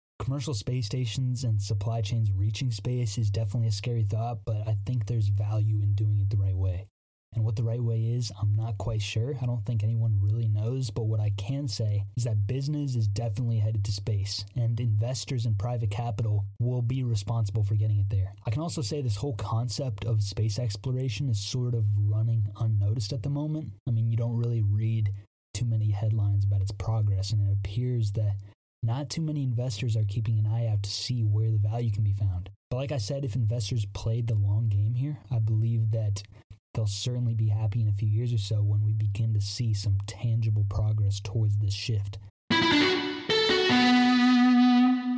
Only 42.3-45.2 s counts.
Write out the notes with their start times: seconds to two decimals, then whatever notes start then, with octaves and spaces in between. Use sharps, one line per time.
42.52 E4
42.62 E4
42.72 D4
42.81 F#4
43.30 A4
43.50 F#4
43.69 B3